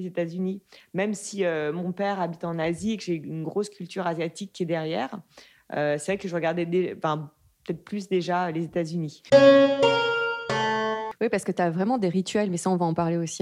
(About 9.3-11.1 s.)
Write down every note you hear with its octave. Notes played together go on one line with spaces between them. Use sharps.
C#4
A#4
A3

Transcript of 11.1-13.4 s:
Oui, parce que tu as vraiment des rituels, mais ça, on va en parler aussi